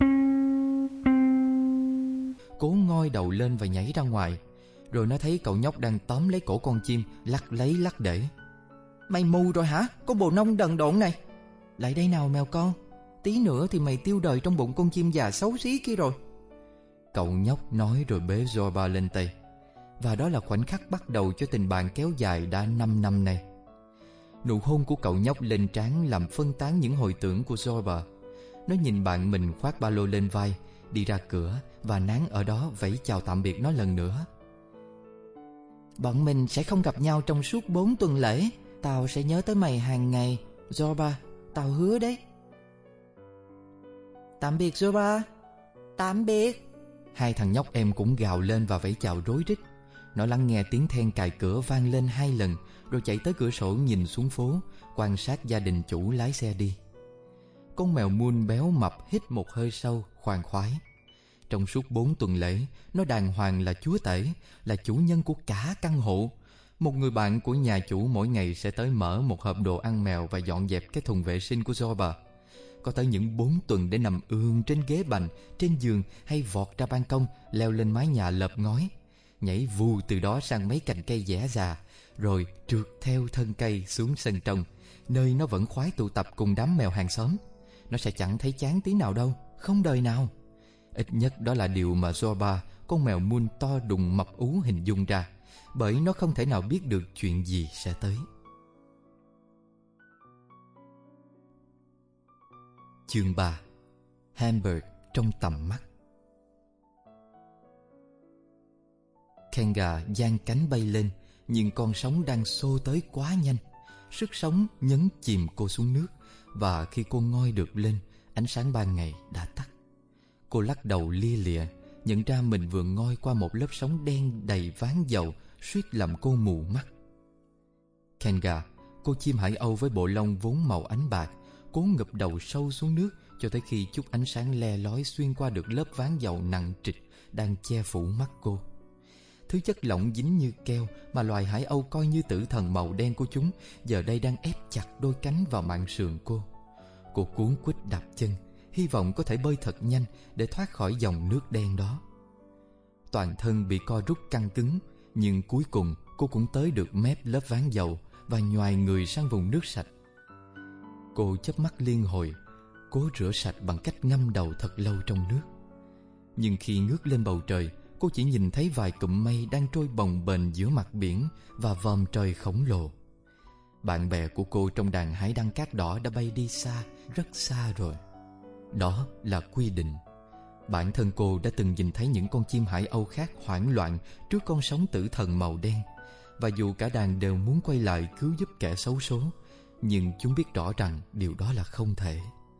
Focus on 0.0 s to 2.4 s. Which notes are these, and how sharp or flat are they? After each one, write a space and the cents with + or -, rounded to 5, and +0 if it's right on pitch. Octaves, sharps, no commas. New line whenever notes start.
C#4 -40
C4 +0